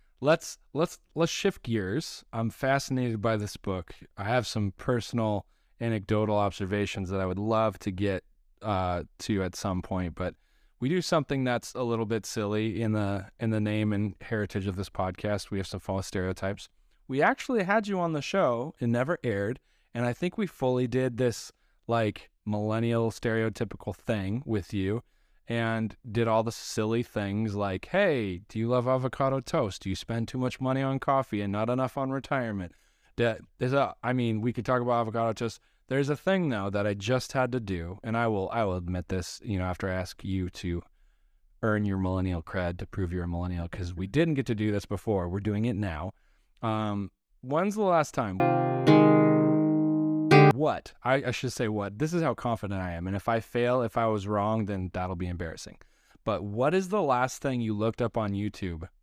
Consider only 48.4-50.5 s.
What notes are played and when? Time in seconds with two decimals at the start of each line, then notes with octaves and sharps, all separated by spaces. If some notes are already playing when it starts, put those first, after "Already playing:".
Already playing: C3 D#3 D#4 F4 G4
48.87 D#3 G#3
50.31 D3 G#3 G4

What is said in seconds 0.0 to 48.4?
let's let's let's shift gears. I'm fascinated by this book. I have some personal anecdotal observations that I would love to get uh, to at some point, but we do something that's a little bit silly in the in the name and heritage of this podcast. We have some false stereotypes. We actually had you on the show. It never aired, and I think we fully did this like millennial stereotypical thing with you and did all the silly things like, hey, do you love avocado toast? Do you spend too much money on coffee and not enough on retirement? There's a, I mean, we could talk about avocado toast. There's a thing though that I just had to do, and I will, I will admit this, you know, after I ask you to earn your millennial cred to prove you're a millennial, because we didn't get to do this before. We're doing it now. Um, when's the last time?